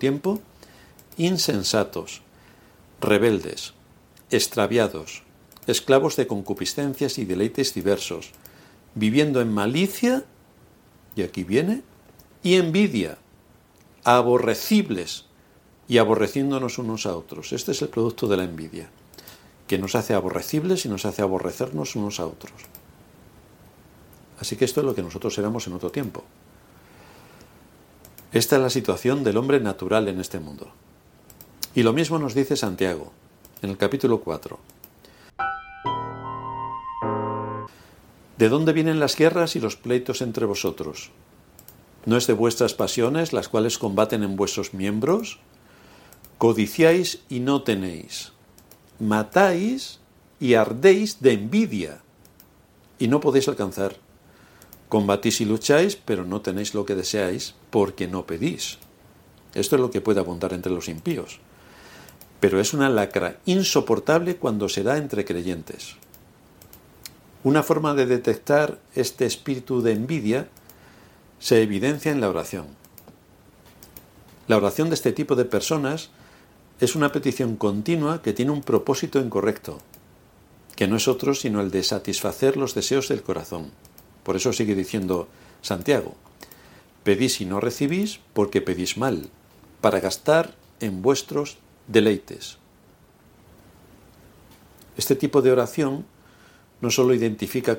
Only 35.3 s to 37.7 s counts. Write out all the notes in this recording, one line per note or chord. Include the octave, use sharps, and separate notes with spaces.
G5 E6 F#6
D#1 A#4 B5 G7
A#5 C6
A2 C4 G#4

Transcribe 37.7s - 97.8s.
¿De dónde vienen las guerras y los pleitos entre vosotros? ¿No es de vuestras pasiones las cuales combaten en vuestros miembros? Codiciáis y no tenéis. Matáis y ardéis de envidia y no podéis alcanzar. Combatís y lucháis, pero no tenéis lo que deseáis porque no pedís. Esto es lo que puede abundar entre los impíos. Pero es una lacra insoportable cuando se da entre creyentes. Una forma de detectar este espíritu de envidia se evidencia en la oración. La oración de este tipo de personas es una petición continua que tiene un propósito incorrecto, que no es otro sino el de satisfacer los deseos del corazón. Por eso sigue diciendo Santiago, pedís y no recibís porque pedís mal, para gastar en vuestros deleites. Este tipo de oración no solo identifica